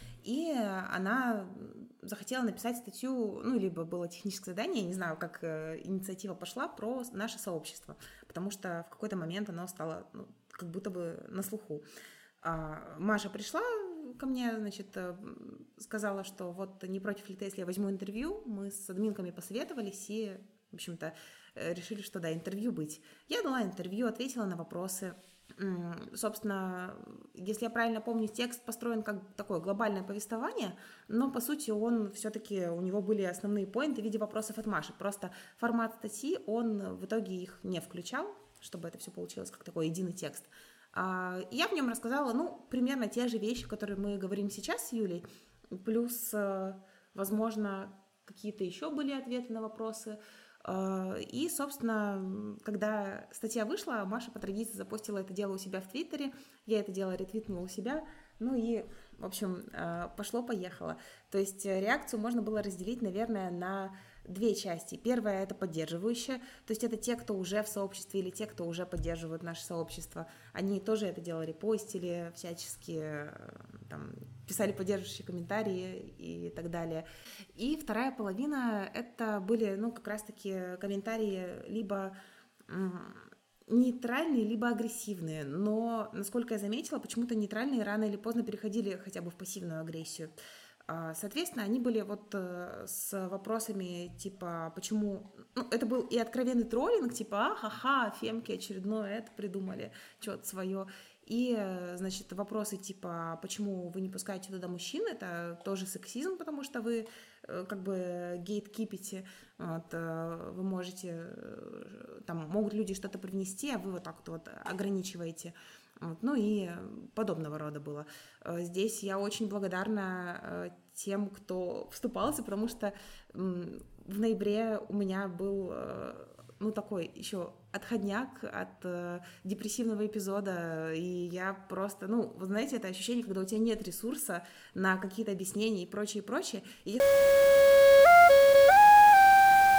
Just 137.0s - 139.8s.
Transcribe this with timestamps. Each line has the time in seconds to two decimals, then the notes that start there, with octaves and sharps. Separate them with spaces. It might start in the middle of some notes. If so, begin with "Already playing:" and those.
Already playing: C#5
138.05 F5
138.29 C#5
138.54 C#5
138.70 G5
138.77 G#5
139.13 G5